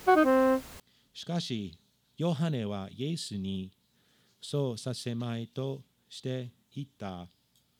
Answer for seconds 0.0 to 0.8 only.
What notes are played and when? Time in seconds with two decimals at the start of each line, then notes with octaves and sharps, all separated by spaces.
0.07 F#4
0.16 D#4
0.24 C4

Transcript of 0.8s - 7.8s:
しかし、ヨハネはイエスにそうさせまいとして言った。